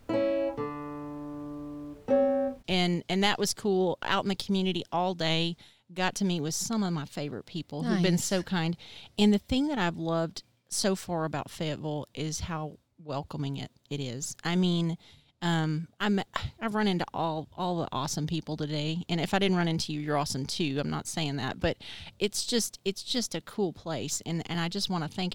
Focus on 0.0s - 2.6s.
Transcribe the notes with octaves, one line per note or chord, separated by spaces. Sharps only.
C#4 E4
D3
C4 C#5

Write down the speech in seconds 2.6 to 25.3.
and, and that was cool out in the community all day. Got to meet with some of my favorite people who've been so kind. And the thing that I've loved so far about Fayetteville is how welcoming it, it is. I mean, um, I'm I've run into all all the awesome people today, and if I didn't run into you, you're awesome too. I'm not saying that, but it's just it's just a cool place, and and I just want to thank